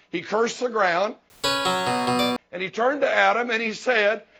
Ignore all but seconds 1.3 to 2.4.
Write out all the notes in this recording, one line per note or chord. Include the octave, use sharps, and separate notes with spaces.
C#4 B4
F#3
B2
B2
D5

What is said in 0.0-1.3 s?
He cursed the ground.